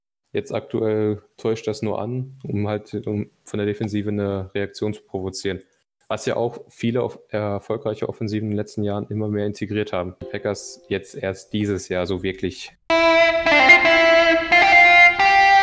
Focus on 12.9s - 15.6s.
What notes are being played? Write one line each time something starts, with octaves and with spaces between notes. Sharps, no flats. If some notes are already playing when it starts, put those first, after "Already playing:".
Already playing: E4
E4
D4
C4
F4
E4
F4
G4
F4
G4